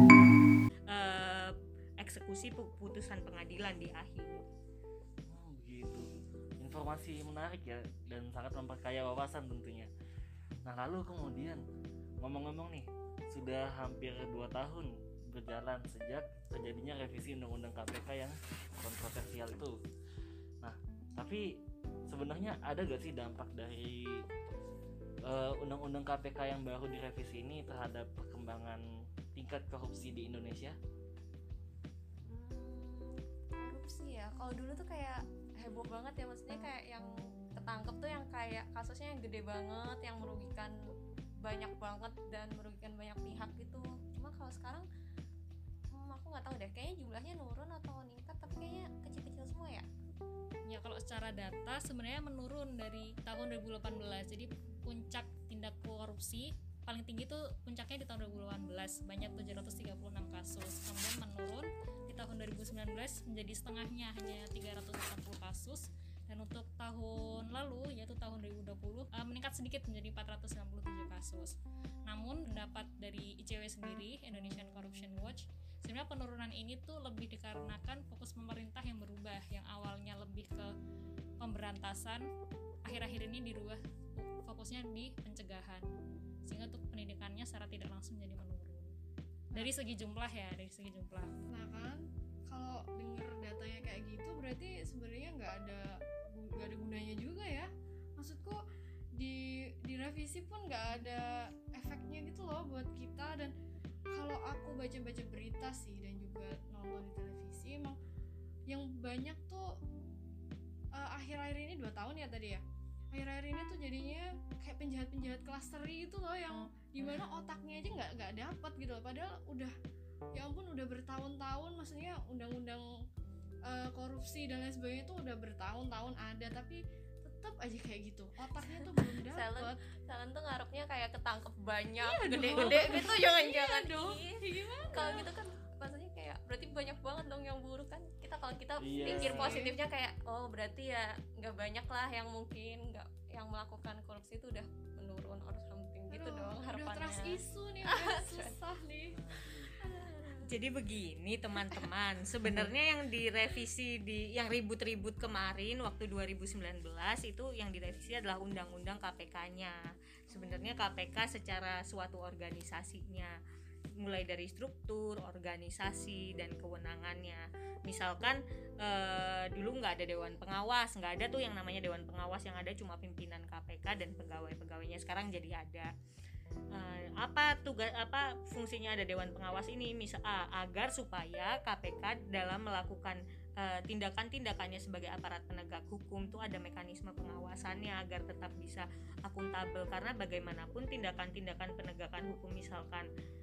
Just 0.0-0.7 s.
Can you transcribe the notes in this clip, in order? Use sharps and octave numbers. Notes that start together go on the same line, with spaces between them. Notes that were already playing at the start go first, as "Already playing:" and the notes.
Already playing: A2 F#3 B3
D4